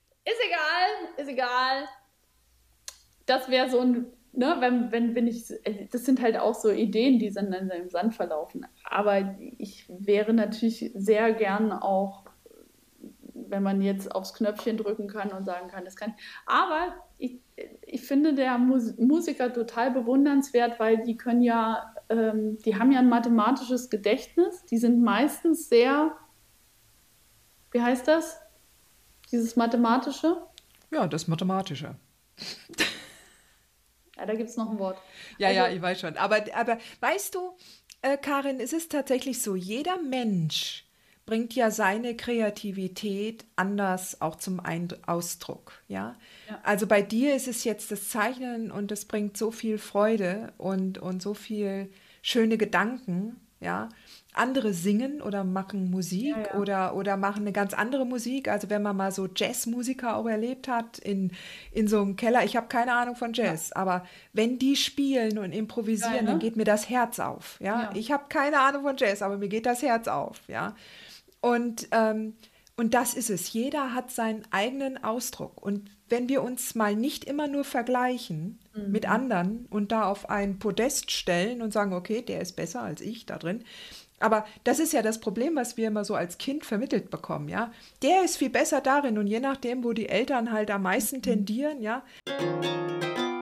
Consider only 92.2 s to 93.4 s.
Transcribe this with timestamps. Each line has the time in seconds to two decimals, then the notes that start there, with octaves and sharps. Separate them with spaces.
92.27 C#4 C5 F5
92.39 D#3 F3 F4
92.62 C#5 D#5 A5 A#5
92.88 A#4
93.01 C5 D#5 E5 G5
93.16 B3 F4 D6